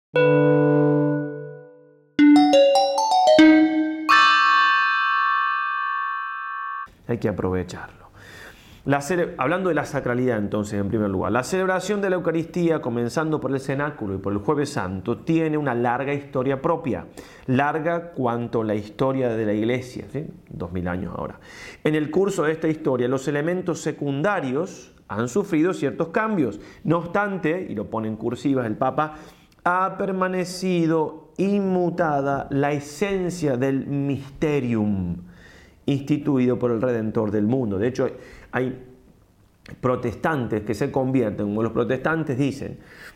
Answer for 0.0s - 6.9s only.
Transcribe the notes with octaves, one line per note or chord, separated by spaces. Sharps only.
D3 B4
D4
F#5
C#5
G5
A5
F#5
D#5
D#4
C#6 D6 E6 G6 A6